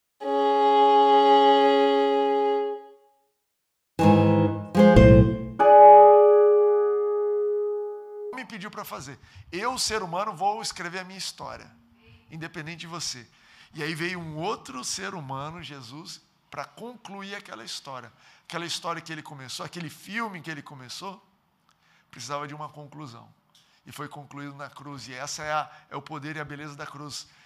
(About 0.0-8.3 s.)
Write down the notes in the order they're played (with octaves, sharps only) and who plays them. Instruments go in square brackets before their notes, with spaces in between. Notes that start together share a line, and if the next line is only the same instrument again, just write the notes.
[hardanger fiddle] C#4 G#4
[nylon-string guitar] G#2 D#3 E3
F3 G#3 C5
[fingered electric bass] B1 A2 [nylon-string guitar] C5
[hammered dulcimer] G#4 D5 F#5